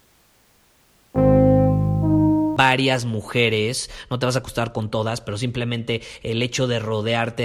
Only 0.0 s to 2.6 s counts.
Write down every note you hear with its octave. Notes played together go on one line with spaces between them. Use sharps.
G#1 C4
D#4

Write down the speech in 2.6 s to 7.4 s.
varias mujeres, no te vas a acostar con todas, pero simplemente el hecho de rodearte